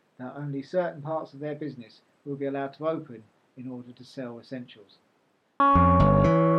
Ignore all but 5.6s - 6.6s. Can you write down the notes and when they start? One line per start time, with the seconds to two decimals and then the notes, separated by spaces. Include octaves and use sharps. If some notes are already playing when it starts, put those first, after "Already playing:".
Already playing: C#4
5.75 F2
6.00 G1
6.24 E3